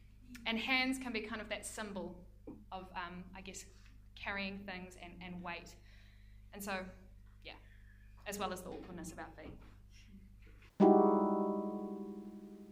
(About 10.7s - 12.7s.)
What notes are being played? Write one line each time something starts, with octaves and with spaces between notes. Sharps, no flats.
G3 G#3 D#4 E4 F#4 G4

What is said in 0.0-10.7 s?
And hands can be kind of that symbol of, um, I guess, carrying things and, and weight. And so, yeah, as well as the awkwardness of about feet.